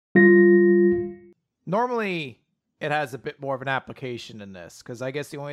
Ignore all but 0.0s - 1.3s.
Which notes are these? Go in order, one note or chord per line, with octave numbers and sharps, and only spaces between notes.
G3 F4 A#6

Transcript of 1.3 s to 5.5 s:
normally it has a bit more of an application in this because I guess the only